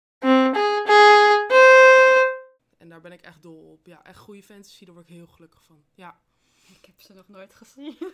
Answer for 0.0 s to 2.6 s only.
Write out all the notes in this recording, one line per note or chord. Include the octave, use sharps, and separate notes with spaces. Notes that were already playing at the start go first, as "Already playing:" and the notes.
C4
G#4
G#4
C5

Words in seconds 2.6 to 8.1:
En daar ben ik echt dol op. Ja, echt goede fantasy, daar word ik heel gelukkig van. Ja. Ik heb ze nog nooit gezien.